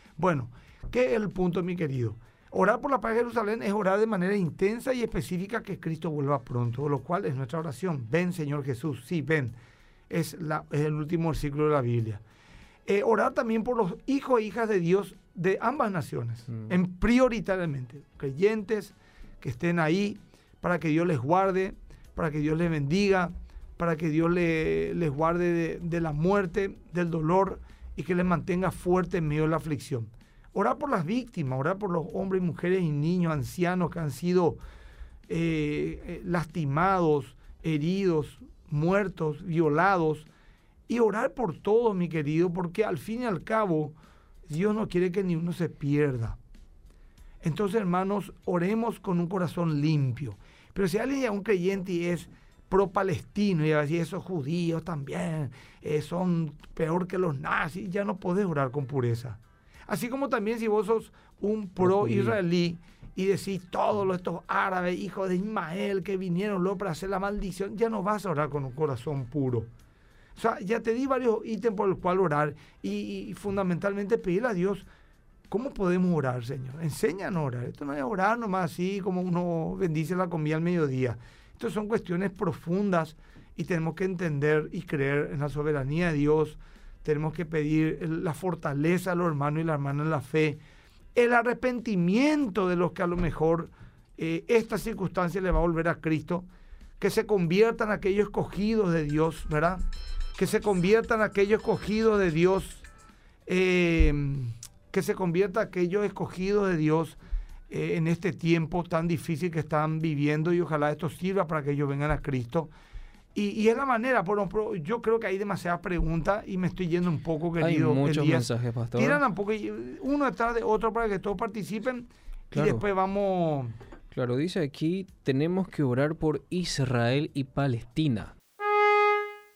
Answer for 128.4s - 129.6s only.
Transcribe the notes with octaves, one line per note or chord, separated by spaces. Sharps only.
G#4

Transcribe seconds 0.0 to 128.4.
Bueno, ¿qué es el punto, mi querido? Orar por la paz de Jerusalén es orar de manera intensa y específica que Cristo vuelva pronto, lo cual es nuestra oración. Ven, Señor Jesús, sí, ven. Es, la- es el último versículo de la Biblia. Eh, orar también por los hijos e hijas de Dios de ambas naciones, Mm. en prioritariamente, creyentes que estén ahí para que Dios les guarde, para que Dios les bendiga, para que Dios le- les guarde de, la muerte, del dolor y que les mantenga fuerte en medio de la aflicción. Orar por las víctimas, orar por los hombres, mujeres y niños, ancianos que han sido eh, eh, lastimados, heridos, muertos, violados, y orar por todos, mi querido, porque al fin y al cabo Dios no quiere que ni uno se pierda. Entonces, hermanos, oremos con un corazón limpio. Pero si alguien es un creyente y es pro-palestino y a decir, esos judíos también eh, son peor que los nazis, ya no podés orar con pureza. Así como también si vos sos un pro-israelí y decís todos estos árabes, hijos de Ismael, que vinieron luego para hacer la maldición, ya no vas a orar con un corazón puro. O sea, ya te di varios ítems por el cual orar y, y fundamentalmente pedirle a Dios, ¿cómo podemos orar, Señor? Enséñanos a orar. Esto no es orar nomás así como uno bendice la comida al mediodía. Estas son cuestiones profundas y tenemos que entender y creer en la soberanía de Dios, tenemos que pedir la fortaleza a los hermanos y las hermanas en la fe, el arrepentimiento de los que a lo mejor eh, esta circunstancia le va a volver a Cristo, que se conviertan aquellos escogidos de Dios, ¿verdad? Que se conviertan aquellos escogidos de Dios, eh, que se convierta aquellos escogidos de Dios eh, en este tiempo tan difícil que están viviendo y ojalá esto sirva para que ellos vengan a Cristo. Y, y es la manera, pero yo creo que hay demasiadas preguntas y me estoy yendo un poco, Hay querido muchos Elías. mensajes, pastor. Tiran un poco, uno detrás de otro para que todos participen Claro. y después vamos... Claro, dice aquí, tenemos que orar por Israel y Palestina.